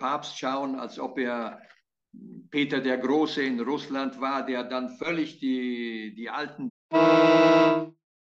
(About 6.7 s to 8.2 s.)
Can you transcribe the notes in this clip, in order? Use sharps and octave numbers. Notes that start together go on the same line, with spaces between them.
D#3 E3 E4